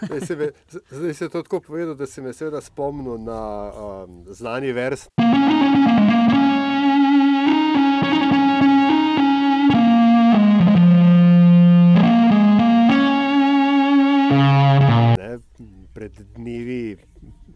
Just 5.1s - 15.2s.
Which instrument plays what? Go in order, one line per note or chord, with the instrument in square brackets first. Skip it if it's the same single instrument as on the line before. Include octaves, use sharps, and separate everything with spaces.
[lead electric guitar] A#3
C#4
D#4
C#4
C#4
A#3
G#3
A#3
A#3
C#4
D#4
C#4
C#4
D#4
C#4
C#4
C#4
D#4
C#4
C#4
A#3
G#3
F3
G#3
F3
G#3
A#3
G#3
A#3
C#4
C#3
C#3
A#2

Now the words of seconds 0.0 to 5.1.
Zdaj se je to tako povedal, da se me seveda spomnil na um, znani vers